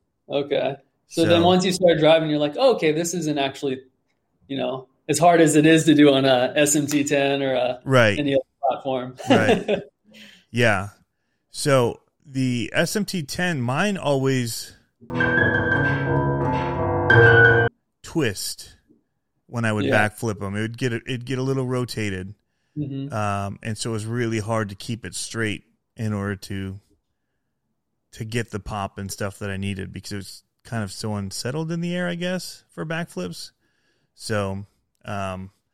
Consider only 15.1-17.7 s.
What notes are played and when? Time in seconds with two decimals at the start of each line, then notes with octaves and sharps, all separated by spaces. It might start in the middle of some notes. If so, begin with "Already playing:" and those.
Already playing: E1 E2
15.20 G6
15.37 F1 G#6
15.54 G6
15.71 C#3 G6
16.06 C#2
16.40 F2
16.76 G1
17.10 A#2 G6
17.26 F#6
17.45 G6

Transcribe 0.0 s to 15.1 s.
okay. So, So- then once you start driving, you're like, oh, okay, this isn't actually, you know, as hard as it is to do on a SMT 10 or a, Right. any other platform. Right. Yeah. So the SMT 10, mine always